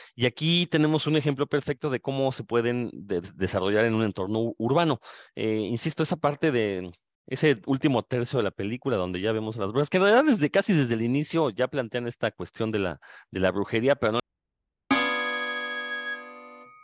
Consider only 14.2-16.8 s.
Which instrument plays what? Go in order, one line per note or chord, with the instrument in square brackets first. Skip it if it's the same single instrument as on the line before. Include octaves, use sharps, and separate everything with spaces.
[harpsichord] B3 D4 F4 [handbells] C#4 [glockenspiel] D#6 C#7 D7 [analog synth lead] G#6